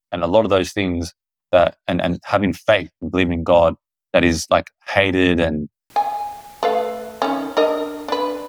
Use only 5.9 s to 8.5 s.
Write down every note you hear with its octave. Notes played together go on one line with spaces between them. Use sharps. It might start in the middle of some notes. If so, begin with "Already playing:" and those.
G#5
A3 B4 F5
D#3 C#4
D4 A#4 D#5
D4 B4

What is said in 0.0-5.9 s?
and a lot of those things that and and having faith and believing in God that is like hated and